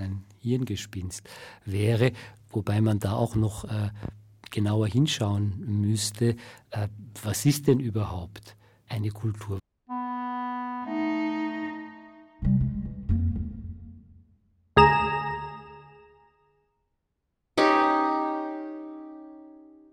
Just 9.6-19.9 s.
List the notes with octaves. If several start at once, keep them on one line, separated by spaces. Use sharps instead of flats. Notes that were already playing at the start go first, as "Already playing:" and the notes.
B3
A3 D#4
C3 G3
G#3
E3
F2 A#3
C#2
D2 G#4 A#5 E7
C#4 D#4 G4